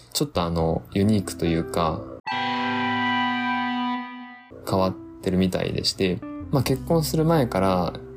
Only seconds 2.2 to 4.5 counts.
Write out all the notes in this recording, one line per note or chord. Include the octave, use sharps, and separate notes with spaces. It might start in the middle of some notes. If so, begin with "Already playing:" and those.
B3 G5 A5 B5